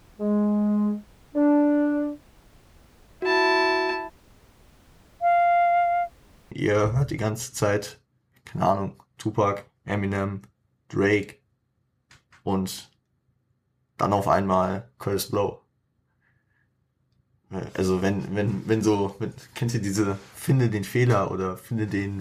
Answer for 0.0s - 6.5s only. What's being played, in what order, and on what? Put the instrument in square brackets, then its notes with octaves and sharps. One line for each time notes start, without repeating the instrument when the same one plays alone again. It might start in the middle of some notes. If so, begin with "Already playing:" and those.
[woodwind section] G#3
D4
[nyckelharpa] E4 A5 [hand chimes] F#4
[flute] F5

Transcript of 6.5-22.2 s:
Ihr hört die ganze Zeit, keine Ahnung, Tupac, Eminem, Drake und dann auf einmal Curtis Blow. Also wenn, wenn, wenn so, wenn, kennt ihr diese finde den Fehler oder finde den